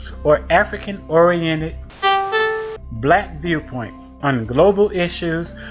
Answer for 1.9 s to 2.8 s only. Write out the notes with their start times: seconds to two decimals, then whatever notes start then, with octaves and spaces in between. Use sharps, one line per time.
2.03 G4
2.33 A4